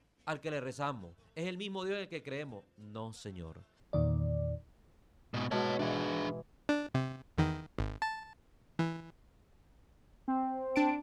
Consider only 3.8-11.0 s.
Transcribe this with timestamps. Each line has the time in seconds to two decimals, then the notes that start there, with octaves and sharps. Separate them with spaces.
3.93 E2 A#2 D#3 D5
5.34 G#2 B2
5.51 G#2 B2 C#5 A5
5.79 E3 D4 G#4
6.69 D4
6.94 C3
7.38 E2 D#3
7.79 G#1
8.02 A5
8.79 E3
10.28 C4
10.76 D4 A5 D7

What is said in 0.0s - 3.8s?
al que le rezamos. Es el mismo Dios el que creemos. No, Señor,